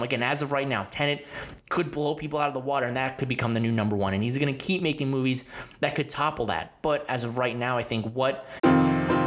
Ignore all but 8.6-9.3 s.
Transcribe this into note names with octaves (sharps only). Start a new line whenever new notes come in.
F2 C3 D#3 C4 F4
C3 D#3 C4 F4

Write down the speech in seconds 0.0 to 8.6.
Again, as of right now, Tenet could blow people out of the water and that could become the new number one. And he's going to keep making movies that could topple that. But as of right now, I think what